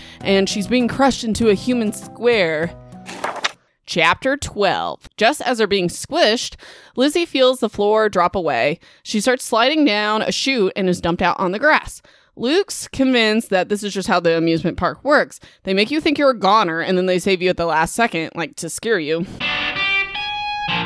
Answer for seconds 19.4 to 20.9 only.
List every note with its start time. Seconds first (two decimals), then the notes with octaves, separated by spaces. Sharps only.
19.41 B3 D4
19.76 G4
20.15 G#5
20.69 A#2 F3